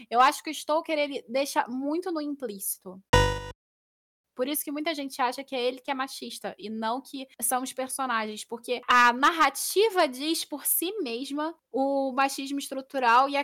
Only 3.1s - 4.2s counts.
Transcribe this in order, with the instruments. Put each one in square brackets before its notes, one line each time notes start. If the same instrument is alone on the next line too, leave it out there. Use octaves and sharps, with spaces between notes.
[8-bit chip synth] G1 B4 A#5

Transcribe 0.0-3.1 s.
Eu acho que o Stoker ele deixa muito no implícito.